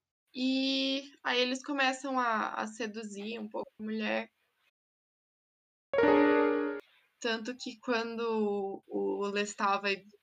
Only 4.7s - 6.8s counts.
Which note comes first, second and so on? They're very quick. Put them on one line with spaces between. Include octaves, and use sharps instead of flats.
C#5 A#4 D4 G#4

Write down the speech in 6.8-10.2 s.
Tanto que quando o Lestat vai